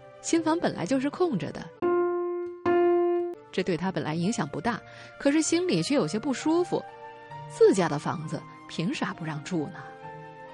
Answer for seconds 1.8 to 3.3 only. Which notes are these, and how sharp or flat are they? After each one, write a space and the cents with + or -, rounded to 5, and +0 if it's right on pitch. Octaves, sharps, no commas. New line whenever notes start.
F4 +10
F4 +0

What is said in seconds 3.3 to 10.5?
这对他本来影响不大，可是心里却有些不舒服，自家的房子凭啥不让住呢？